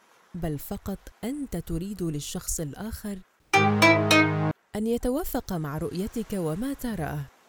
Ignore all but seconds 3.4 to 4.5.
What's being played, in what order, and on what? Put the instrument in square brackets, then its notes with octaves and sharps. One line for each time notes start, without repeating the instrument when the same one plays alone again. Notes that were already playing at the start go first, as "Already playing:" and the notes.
[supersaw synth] G#2 D#3 G#3 [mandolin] G4
[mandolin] E4
D#4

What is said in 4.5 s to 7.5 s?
أن يتوافق مع رؤيتك وما تراه